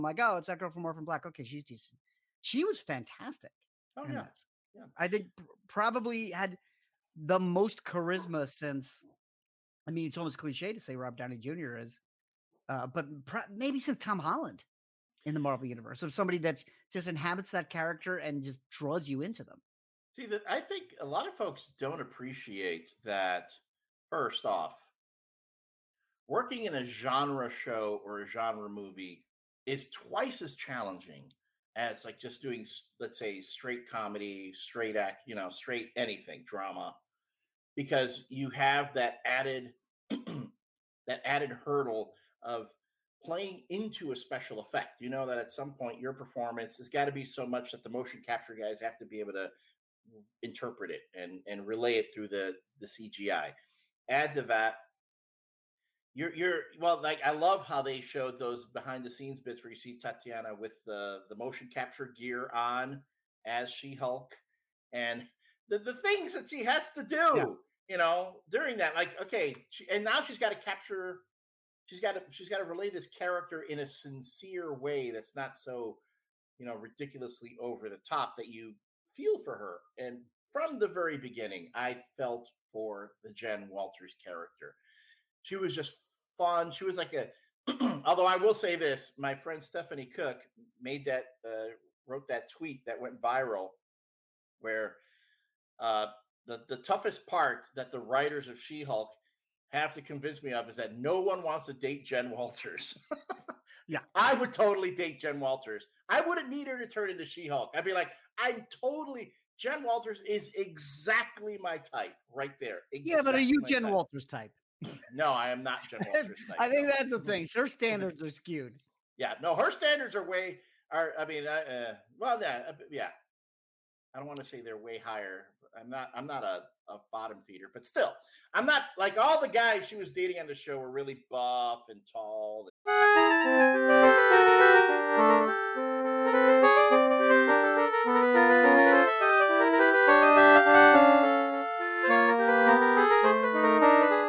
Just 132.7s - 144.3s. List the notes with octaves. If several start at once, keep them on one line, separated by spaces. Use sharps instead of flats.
G#4 F#5
G#5
E4 A#5
A5
A#5
C4 A5
G#5
G4
D5
A4 C5
B4
F#4 A#4
A#4
G4 B4
A#4
D4
A3 A4
A#4
A4
G4
C4
A4
A#4
C4 B4
C5
G#4 C#5
D5
C4 D5
D5
G4
C5
D4 A#4
A4
A4 A#4
A#4
B3 A4
A#4
B4
F4 A#4
B4
C#4 A#4
A#4
B4
A4 C5
E5
G4 D#5
D5
E4
A#4
A#4
G4 B4
B4
D4 C#5
D#5
G4 E5
F5
D4
F#5
C#4 F5
A4
A4
F4
C5
A#3 C#5
A#4
G4
B4
B3 A#4
A#4
G#4 A4
A#4
A3 C5
B4
D#4
A#4
D4 A#4
B4
G#4